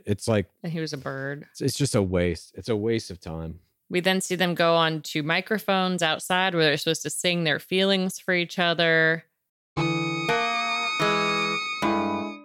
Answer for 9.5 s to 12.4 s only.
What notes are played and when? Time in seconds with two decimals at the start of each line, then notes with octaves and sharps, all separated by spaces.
9.77 D3 E3 D#6 C#7
10.29 A#3 A5 F#6 D7
11.00 E3 G#3
11.82 G2 G#3 E4 A4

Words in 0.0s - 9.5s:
It's like And he was a bird. it's, it's just a waste. It's a waste of time. We then see them go on to microphones outside where they're supposed to sing their feelings for each other.